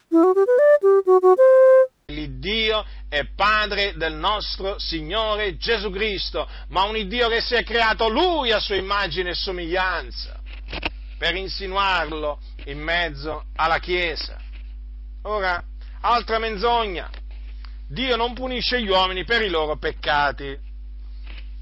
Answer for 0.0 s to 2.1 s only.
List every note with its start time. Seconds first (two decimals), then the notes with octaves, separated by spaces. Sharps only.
0.12 E4
0.23 F#4
0.35 G4
0.47 B4
0.59 D5
0.83 G4
1.06 F#4
1.22 F#4
1.38 C5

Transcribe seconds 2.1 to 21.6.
l'Iddio e Padre del nostro Signore Gesù Cristo, ma un Iddio che si è creato Lui a sua immagine e somiglianza per insinuarlo in mezzo alla Chiesa. Ora, altra menzogna. Dio non punisce gli uomini per i loro peccati.